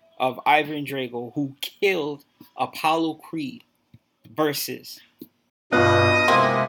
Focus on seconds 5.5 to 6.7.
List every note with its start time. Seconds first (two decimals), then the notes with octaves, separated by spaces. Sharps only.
5.72 G2 B2 B3 F4 D#5 F#6
6.28 C3 G#3 A#3 C4 E4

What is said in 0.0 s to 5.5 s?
of Ivan Drago, who killed Apollo Creed, versus